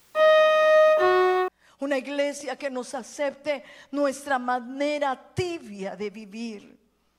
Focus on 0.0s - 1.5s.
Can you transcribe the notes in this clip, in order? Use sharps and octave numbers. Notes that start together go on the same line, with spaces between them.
D#5
F#4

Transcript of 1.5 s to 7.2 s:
una iglesia que nos acepte nuestra manera tibia de vivir.